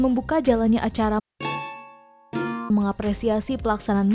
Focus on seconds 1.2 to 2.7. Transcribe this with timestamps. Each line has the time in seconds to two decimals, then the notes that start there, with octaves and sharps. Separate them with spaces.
1.40 C#5 G#5 A5
2.33 A#3 F4